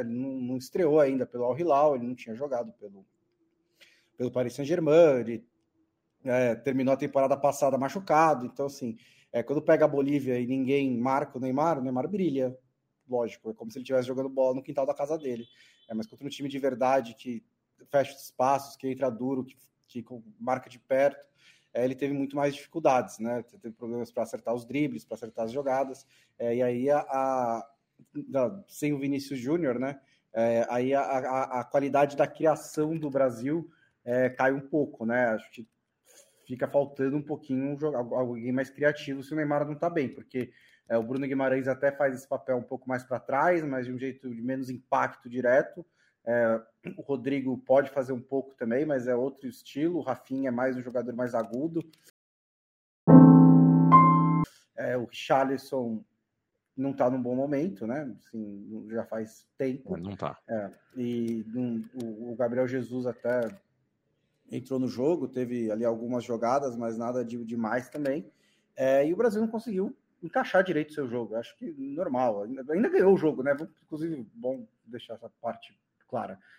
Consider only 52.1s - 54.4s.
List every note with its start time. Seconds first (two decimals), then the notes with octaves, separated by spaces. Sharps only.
53.07 E2 D3 A3 C4
53.92 C6